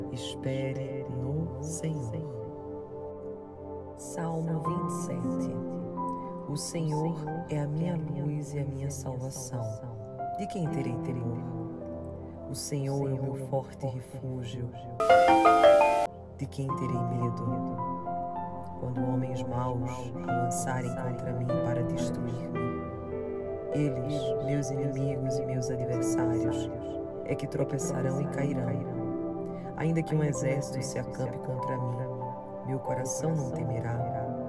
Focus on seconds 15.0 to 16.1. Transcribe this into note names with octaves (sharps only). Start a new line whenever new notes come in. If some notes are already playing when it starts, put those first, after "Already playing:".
Already playing: A4 E5
C5 F5
E4 G5
A4 F5
D5 E5
A5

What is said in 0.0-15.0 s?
espere no Senhor. Salmo 27 O Senhor é a minha luz e a minha salvação. De quem terei temor? O Senhor é o meu forte refúgio.